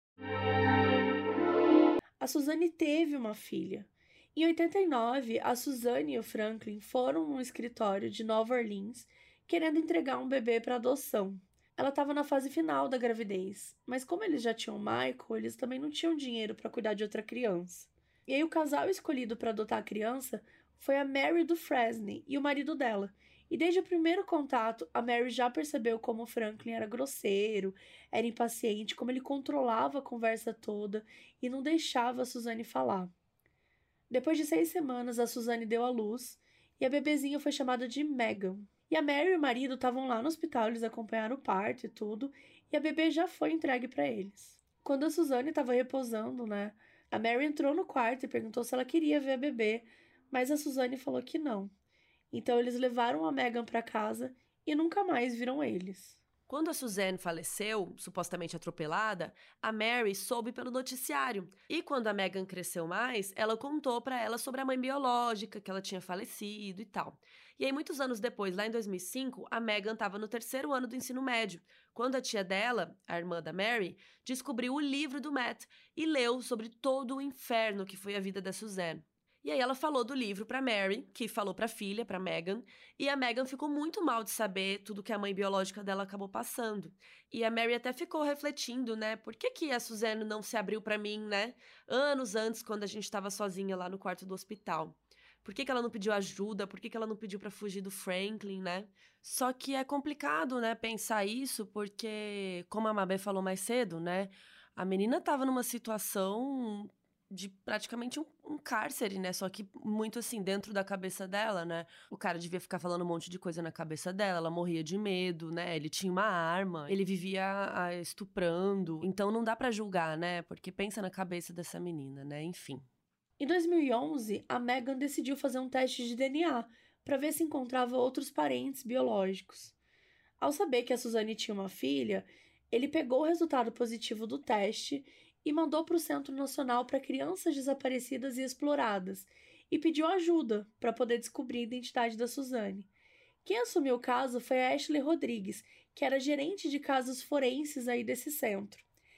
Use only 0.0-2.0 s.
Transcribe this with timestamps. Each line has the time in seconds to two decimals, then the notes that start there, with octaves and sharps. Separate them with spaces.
0.16 G2 C4 A4 G5 A#5
1.22 C#4 D#4 F4 A4 B4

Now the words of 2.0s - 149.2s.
A Suzane teve uma filha. Em 89, a Suzane e o Franklin foram num escritório de Nova Orleans querendo entregar um bebê para adoção. Ela estava na fase final da gravidez, mas como eles já tinham Michael, eles também não tinham dinheiro para cuidar de outra criança. E aí o casal escolhido para adotar a criança foi a Mary do Fresney e o marido dela. E desde o primeiro contato, a Mary já percebeu como o Franklin era grosseiro, era impaciente, como ele controlava a conversa toda e não deixava a Suzane falar. Depois de seis semanas, a Suzane deu à luz e a bebezinha foi chamada de Megan. E a Mary e o marido estavam lá no hospital, eles acompanharam o parto e tudo, e a bebê já foi entregue para eles. Quando a Suzane estava repousando, né, a Mary entrou no quarto e perguntou se ela queria ver a bebê, mas a Suzane falou que não. Então eles levaram a Megan para casa e nunca mais viram eles. Quando a Suzanne faleceu, supostamente atropelada, a Mary soube pelo noticiário. E quando a Megan cresceu mais, ela contou para ela sobre a mãe biológica, que ela tinha falecido e tal. E aí, muitos anos depois, lá em 2005, a Megan estava no terceiro ano do ensino médio, quando a tia dela, a irmã da Mary, descobriu o livro do Matt e leu sobre todo o inferno que foi a vida da Suzanne. E aí ela falou do livro para Mary, que falou para a filha, para Megan, e a Megan ficou muito mal de saber tudo que a mãe biológica dela acabou passando. E a Mary até ficou refletindo, né? Por que que a Suzanne não se abriu para mim, né? Anos antes, quando a gente estava sozinha lá no quarto do hospital. Por que, que ela não pediu ajuda? Por que, que ela não pediu para fugir do Franklin, né? Só que é complicado, né, pensar isso, porque, como a Mabé falou mais cedo, né? A menina estava numa situação de praticamente um, um, cárcere, né? Só que muito assim, dentro da cabeça dela, né? O cara devia ficar falando um monte de coisa na cabeça dela, ela morria de medo, né? Ele tinha uma arma, ele vivia estuprando. Então não dá para julgar, né? Porque pensa na cabeça dessa menina, né? Enfim. Em 2011, a Megan decidiu fazer um teste de DNA para ver se encontrava outros parentes biológicos. Ao saber que a Suzane tinha uma filha, ele pegou o resultado positivo do teste e mandou para o Centro Nacional para Crianças Desaparecidas e Exploradas e pediu ajuda para poder descobrir a identidade da Suzane. Quem assumiu o caso foi a Ashley Rodrigues, que era gerente de casos forenses aí desse centro.